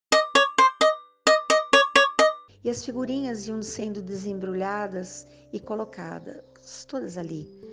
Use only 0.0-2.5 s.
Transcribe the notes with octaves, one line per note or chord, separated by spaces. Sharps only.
D#5
C#5
C5
D#5
D#5
D#5
C#5
C#5
D#5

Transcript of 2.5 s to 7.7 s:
e as figurinhas iam sendo desembrulhadas e colocadas, todas ali.